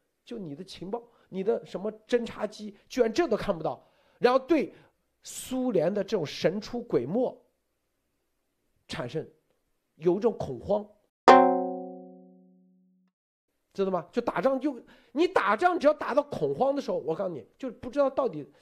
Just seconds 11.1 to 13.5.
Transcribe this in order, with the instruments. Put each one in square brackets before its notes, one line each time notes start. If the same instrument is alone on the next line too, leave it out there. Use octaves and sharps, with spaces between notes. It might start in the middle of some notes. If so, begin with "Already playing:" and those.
[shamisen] F#3 C4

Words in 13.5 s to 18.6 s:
知道吗？就打仗，就你打仗，只要打到恐慌的时候，我告诉你，就不知道到底